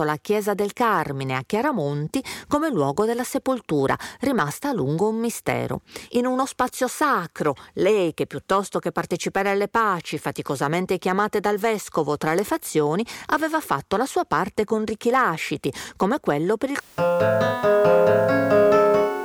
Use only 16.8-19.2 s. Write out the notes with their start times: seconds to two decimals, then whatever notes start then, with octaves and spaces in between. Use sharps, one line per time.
16.98 F3
17.20 A2
17.41 B3
17.63 G#3
17.84 F3
18.07 A2
18.28 C#4
18.50 G#3
18.72 A4
18.94 F#4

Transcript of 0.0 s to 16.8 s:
la chiesa del Carmine a Chiaramonti come luogo della sepoltura, rimasta a lungo un mistero. In uno spazio sacro, lei che piuttosto che partecipare alle paci, faticosamente chiamate dal vescovo tra le fazioni, aveva fatto la sua parte con ricchi lasciti, come quello per il